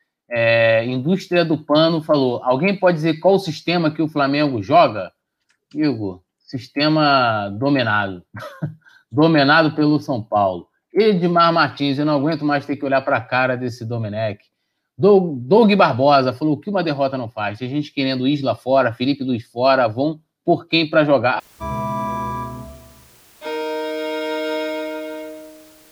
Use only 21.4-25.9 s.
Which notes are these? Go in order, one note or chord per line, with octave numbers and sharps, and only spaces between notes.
C#2 B2 E4 D6
D#4 A#4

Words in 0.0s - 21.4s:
É, indústria do Pano falou: alguém pode dizer qual o sistema que o Flamengo joga? Igor, sistema dominado. dominado pelo São Paulo. Edmar Martins, eu não aguento mais ter que olhar para a cara desse Domenech. Doug, Doug Barbosa falou que uma derrota não faz. Tem gente querendo Isla fora, Felipe Luiz fora, vão por quem para jogar.